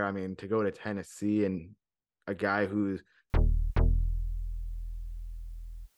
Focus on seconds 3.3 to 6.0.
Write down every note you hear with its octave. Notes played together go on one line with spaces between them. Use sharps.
D#1
E1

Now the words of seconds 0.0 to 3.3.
I mean, to go to Tennessee and a guy who